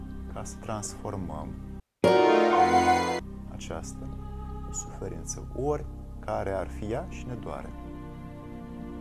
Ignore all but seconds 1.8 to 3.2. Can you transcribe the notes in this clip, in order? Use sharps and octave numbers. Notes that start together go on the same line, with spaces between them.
A3 D#4 F4 F#4 G#4 A#4 C#5 D5
F2 B4 F5 F#5 C6 C7